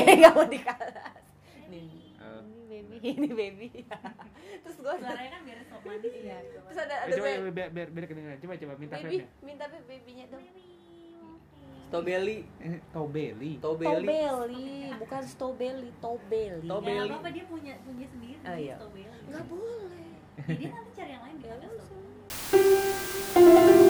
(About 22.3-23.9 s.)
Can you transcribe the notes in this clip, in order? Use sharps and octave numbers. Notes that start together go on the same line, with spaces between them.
G4
F4
E4
F4
G4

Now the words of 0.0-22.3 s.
nggak mau dikalah ini Oh. ini baby ini baby. Terus gue suaranya kan biar sok manis ya terus ada Eh, ada coba gue biar biar biar kedengeran. Coba coba minta baby minta baby babynya dong Strawberry, Eh, Tobeli. Tobeli. Tobeli bukan strawberry Tobeli Tobe- ya Belly. apa-apa dia punya punya sendiri Oh, iya. Strawberry. nggak boleh jadi nanti cari yang lain usah.